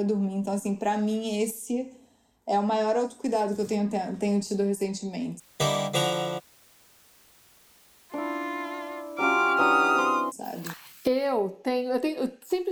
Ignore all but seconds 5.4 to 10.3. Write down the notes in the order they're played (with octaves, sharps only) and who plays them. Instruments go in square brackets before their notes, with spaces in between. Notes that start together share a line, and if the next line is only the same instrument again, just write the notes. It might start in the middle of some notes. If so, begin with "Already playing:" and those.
[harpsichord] D3 G3 A#3 D#4 E4 A#4
D3 F3 E4 F#4 A#5
[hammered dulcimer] D4 E4 [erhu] F4
[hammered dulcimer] F#3 C#4 F4 [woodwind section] G4 F6 [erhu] D6
[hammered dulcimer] E3 F#3 D4 [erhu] D#6
[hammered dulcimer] C4 C6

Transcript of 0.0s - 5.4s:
dormir. Então, assim, para mim, esse é o maior autocuidado que eu tenho, tenho tido recentemente,